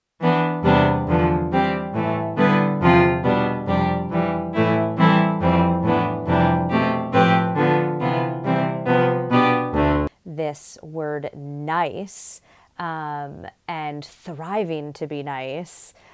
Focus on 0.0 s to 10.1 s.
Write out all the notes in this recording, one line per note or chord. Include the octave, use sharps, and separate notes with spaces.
E3 B3 D4
E2 C3 G3 B3 D4
E2 D3 F3 B3
E3 G3 C4 G4
A2 E3 A3
D3 G3 B3 E4 B4
E2 C3 F3 C4 F4
B2 G3 B3 D4
F2 C3 G3 D4 G4
F2 E3 G3
A2 E3 A3 E4
E3 G3 C4 E4 A4
F2 E3 G3 C4
A2 E3 B3 D4
F2 C3 E3 G3 D4
B2 A3 C4 G4
A2 F3 C4 G4 B4
D3 F3 B3
C3 E3 B3 F4
C3 E3 G3 C4 E4
C3 F3 B3
B2 B3 D4 G4
D2 D3 A3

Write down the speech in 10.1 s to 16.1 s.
this word nice um, and thriving to be nice,